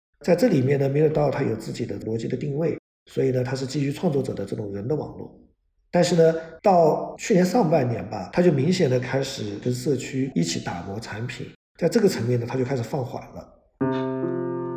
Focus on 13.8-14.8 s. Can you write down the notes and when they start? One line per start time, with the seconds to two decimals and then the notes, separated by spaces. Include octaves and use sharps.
13.81 C3
14.23 F3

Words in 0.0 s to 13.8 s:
在这里面呢，Mirror DAO 它有自己的逻辑的定位，所以呢，它是基于创作者的这种人的网络。但是呢，到去年上半年吧，它就明显的开始跟社区一起打磨产品，在这个层面呢，它就开始放缓了，